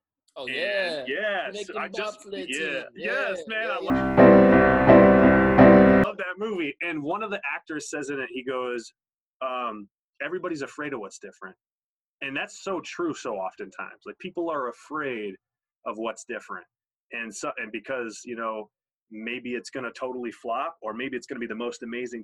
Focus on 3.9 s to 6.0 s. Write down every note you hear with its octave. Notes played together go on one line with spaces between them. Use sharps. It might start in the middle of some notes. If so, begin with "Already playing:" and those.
Already playing: C2
B2 G3 C4 E4
C2
B2 G3 C4 E4
C2
B2 G3 C4 E4